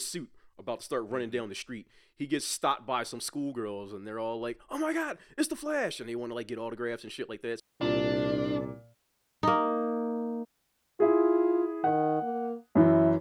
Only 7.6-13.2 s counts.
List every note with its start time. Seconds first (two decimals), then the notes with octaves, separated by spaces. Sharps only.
7.81 C2 A#2 D4 D5
9.43 A#3 D#4
11.00 E4 F4 G#4
11.84 D#3 F#5
12.22 A#3
12.75 F#2 E3 E4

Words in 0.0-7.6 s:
suit about to start running down the street. He gets stopped by some schoolgirls and they're all like, "Oh my god, it's the Flash!" and they want to like get autographs and shit like that.